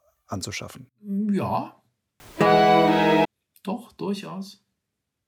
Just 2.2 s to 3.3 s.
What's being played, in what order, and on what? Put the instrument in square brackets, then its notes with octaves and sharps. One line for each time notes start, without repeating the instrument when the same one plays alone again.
[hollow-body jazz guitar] E3 G#3 [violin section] E4 B4 F#5
[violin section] D#4 A#4 E5 G#5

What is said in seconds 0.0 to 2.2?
anzuschaffen. Ja,